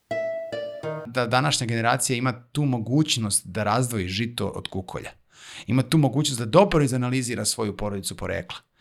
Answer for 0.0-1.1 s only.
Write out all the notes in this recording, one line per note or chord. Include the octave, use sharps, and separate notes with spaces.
E5
D5
D#3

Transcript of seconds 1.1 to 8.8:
da današnja generacija ima tu mogućnost da razdvoji žito od kukolja. Ima tu mogućnost da dobro izanalizira svoju porodicu porekla,